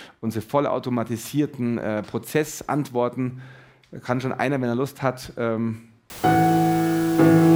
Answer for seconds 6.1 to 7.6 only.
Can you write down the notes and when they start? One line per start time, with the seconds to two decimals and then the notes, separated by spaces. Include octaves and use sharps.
6.23 A2 E3 F#5
7.18 A2 E3